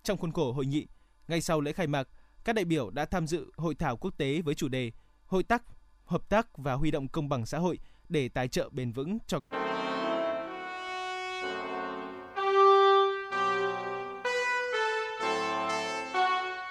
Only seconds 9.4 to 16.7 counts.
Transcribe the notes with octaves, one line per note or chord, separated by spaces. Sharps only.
F#2 D#3 A3 C4
E4
F#4
F#2 F#3 A3 C4
G4
B2 F#3 C4 G4
G4
B4
A4
A2 F#3 C4 A4
A4
F#4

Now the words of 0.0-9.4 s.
Trong khuôn khổ hội nghị, ngay sau lễ khai mạc, các đại biểu đã tham dự hội thảo quốc tế với chủ đề Hội tác, hợp tác và huy động công bằng xã hội để tài trợ bền vững cho